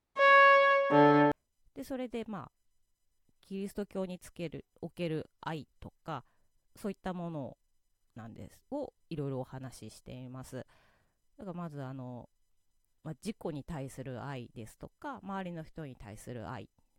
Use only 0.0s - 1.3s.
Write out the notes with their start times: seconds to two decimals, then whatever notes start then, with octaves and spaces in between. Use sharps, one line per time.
0.18 C#5
0.92 D3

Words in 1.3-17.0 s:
で、それでまあ、キリスト教につける、おける愛とか、そういったものなんです、をいろいろお話ししています。だからまずあの、まあ、自己に対する愛ですとか周りの人に対する愛、